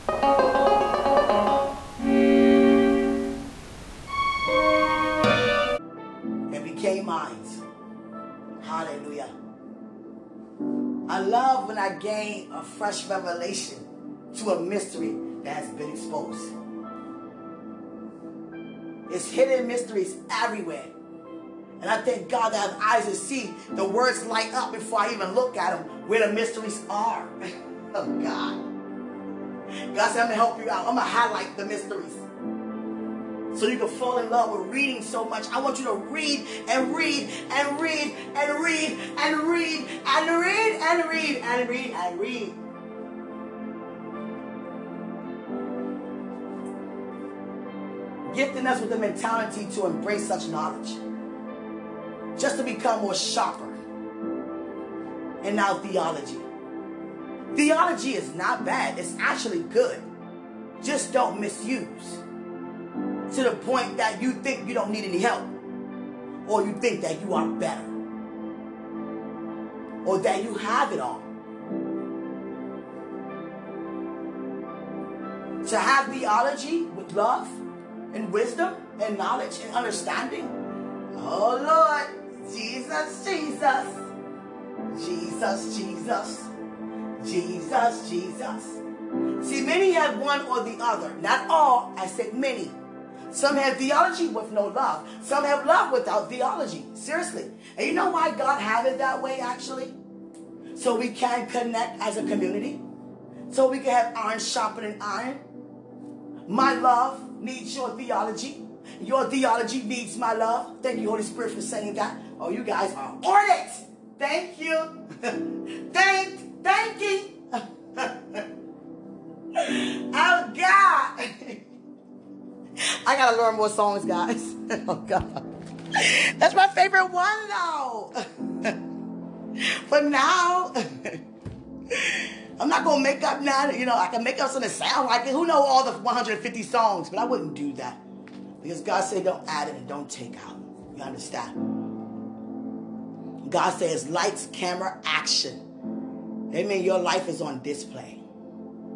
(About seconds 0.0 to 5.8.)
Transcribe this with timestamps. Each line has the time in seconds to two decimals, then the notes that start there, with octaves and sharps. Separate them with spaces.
0.09 D#5
0.23 C#4
0.39 C5
0.55 C#4
0.67 G#4
0.81 C#5
0.94 D5
1.05 C#4
1.17 D5
1.29 G#3
1.47 C#4
2.00 A#3 C#4 G4
4.10 C#6
4.48 D#4 C5
5.24 B3 D5 F5